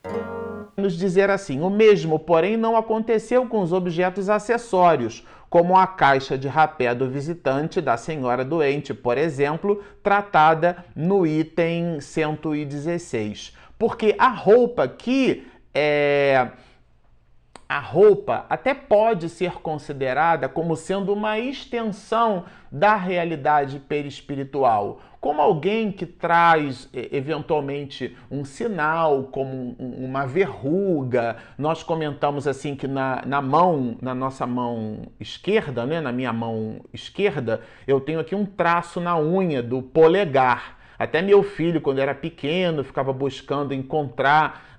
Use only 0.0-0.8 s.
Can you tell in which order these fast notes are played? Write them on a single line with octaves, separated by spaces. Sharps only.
F#2 G#3 A#3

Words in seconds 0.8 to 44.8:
nos dizer assim: o mesmo, porém, não aconteceu com os objetos acessórios, como a caixa de rapé do visitante da senhora doente, por exemplo, tratada no item 116. Porque a roupa que é, a roupa até pode ser considerada como sendo uma extensão da realidade perispiritual, como alguém que traz eventualmente um sinal, como uma verruga. Nós comentamos assim que na, na mão, na nossa mão esquerda, né, na minha mão esquerda, eu tenho aqui um traço na unha do polegar. Até meu filho, quando era pequeno, ficava buscando encontrar